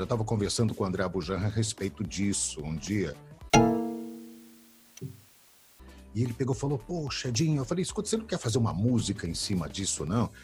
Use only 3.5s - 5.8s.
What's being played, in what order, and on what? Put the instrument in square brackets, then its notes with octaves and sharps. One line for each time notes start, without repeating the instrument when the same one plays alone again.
[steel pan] A#3 E4 A4 [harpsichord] F5 G#5